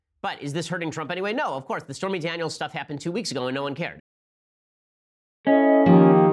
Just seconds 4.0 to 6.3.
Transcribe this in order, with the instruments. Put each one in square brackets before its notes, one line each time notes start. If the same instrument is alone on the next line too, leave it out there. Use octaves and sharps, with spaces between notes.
[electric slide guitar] C#4 [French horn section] E4 A4 D#5
[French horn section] D#3 G4 [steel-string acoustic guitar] F3 A#3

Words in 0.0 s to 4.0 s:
But is this hurting Trump anyway? No, of course. The Stormy Daniels stuff happened two weeks ago and no one cared.